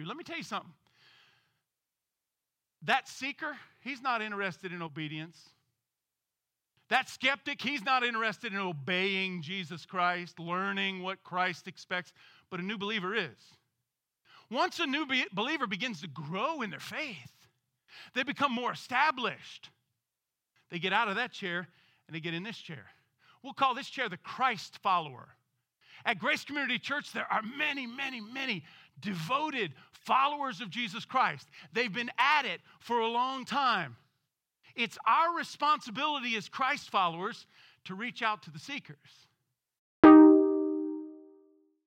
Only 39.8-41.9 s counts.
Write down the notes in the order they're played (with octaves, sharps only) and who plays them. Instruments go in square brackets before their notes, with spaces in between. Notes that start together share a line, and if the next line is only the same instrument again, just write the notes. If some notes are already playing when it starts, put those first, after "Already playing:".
[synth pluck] D#4 G4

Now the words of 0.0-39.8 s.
Let me tell you something. That seeker, he's not interested in obedience. That skeptic, he's not interested in obeying Jesus Christ, learning what Christ expects, but a new believer is. Once a new be- believer begins to grow in their faith, they become more established. They get out of that chair and they get in this chair. We'll call this chair the Christ follower. At Grace Community Church, there are many, many, many devoted followers of Jesus Christ. They've been at it for a long time. It's our responsibility as Christ followers to reach out to the seekers,